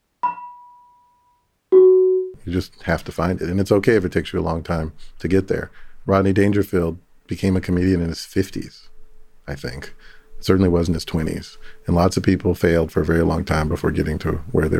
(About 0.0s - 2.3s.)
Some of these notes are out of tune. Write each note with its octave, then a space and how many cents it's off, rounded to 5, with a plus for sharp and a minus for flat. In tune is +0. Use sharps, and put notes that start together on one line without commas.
B5 -20
F#4 +10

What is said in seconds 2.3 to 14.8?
You just have to find it. And it's okay if it takes you a long time to get there. Rodney Dangerfield became a comedian in his 50s, I think. It certainly wasn't his 20s. And lots of people failed for a very long time before getting to where they